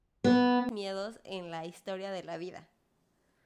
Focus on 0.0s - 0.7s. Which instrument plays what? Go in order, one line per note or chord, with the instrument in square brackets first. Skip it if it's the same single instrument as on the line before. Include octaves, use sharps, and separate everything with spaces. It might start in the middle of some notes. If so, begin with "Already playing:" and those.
[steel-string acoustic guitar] B3